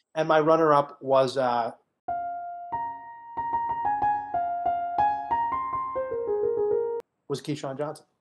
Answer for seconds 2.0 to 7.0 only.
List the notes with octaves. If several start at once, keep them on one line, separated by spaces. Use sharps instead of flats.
F5
A#5
A#5
A#5
A#5
G#5
G#5
F5
F5
G#5
A#5
C6
C6
C5
A#4
G#4
A#4
G#4
A#4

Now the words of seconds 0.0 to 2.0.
And my runner-up was uh,